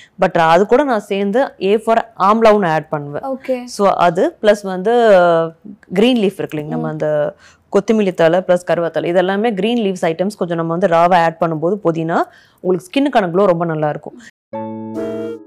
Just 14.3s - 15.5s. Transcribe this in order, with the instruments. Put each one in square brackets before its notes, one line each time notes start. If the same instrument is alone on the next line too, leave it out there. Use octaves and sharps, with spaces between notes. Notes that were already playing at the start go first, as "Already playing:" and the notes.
[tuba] A2 [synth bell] C#5 A5
[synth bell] D#4 E4 G#4 [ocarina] A#4 [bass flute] E5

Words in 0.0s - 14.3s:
பட் அது கூட நான் சேர்ந்து ஏ ஃபார் ஆம்லாவும் ஆட் பண்ணுவேன். ஓகே ஸோ அது ப்ளஸ் வந்து க்ரீன் லீஃப் இருக்கு இல்லைங்க நம்ம அந்த கொத்தமல்லி தலை ப்ளஸ் கருவேத்தலை இது எல்லாமே க்ரீன் லீவ்ஸ் ஐட்டம்ஸ் கொஞ்சம் நம்ம வந்து ராவை ஆட் பண்ணும்போது புதினா உங்களுக்கு ஸ்கின்னுக்கான க்ளோ ரொம்ப நல்லாயிருக்கும்.